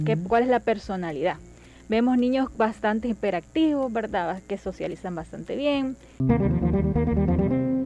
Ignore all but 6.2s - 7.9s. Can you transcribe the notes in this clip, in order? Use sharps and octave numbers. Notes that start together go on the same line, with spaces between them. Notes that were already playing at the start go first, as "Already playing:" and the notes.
Already playing: C3
D#2 A#3
G3
D#2
F3
D#2 F3
G3
D#2
G3
D#2 A#3
A#3
D#2
G3
F2 F3
G3
C3
C4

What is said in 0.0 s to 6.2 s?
cuál es la personalidad. Vemos niños bastante hiperactivos, ¿verdad? Que socializan bastante bien,